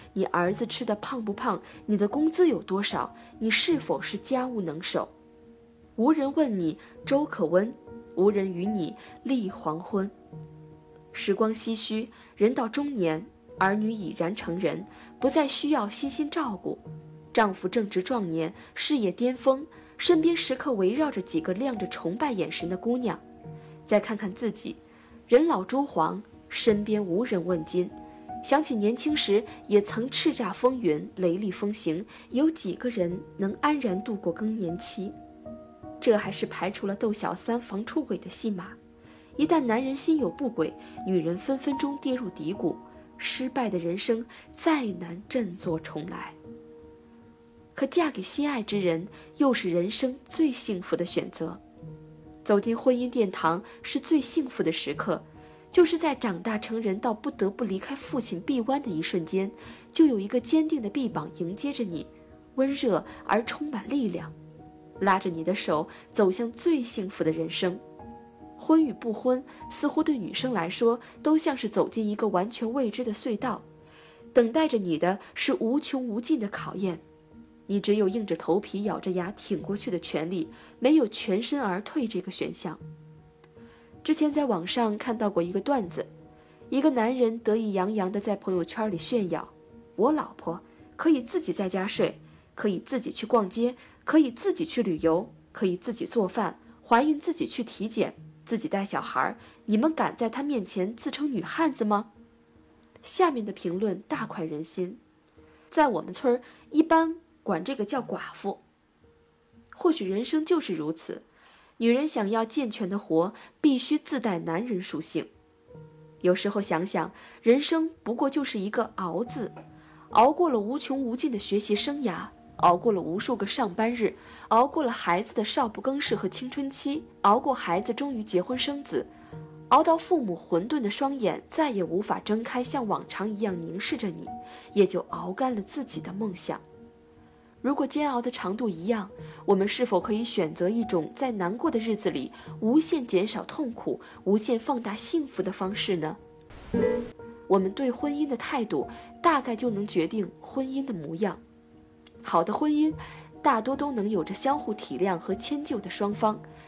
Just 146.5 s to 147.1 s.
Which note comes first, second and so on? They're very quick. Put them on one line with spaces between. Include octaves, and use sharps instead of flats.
A#3 D4 A4 B4